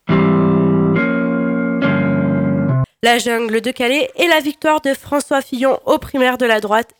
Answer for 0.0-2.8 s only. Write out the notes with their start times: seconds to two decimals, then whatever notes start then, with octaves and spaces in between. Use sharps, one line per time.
0.09 G#2 E3 G3 C4
0.96 F3 A#3 C#4
1.82 G2 D3 F3 A#3 C#4
2.69 C3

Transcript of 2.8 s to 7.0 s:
la jungle de Calais et la victoire de François Fillon aux primaires de la droite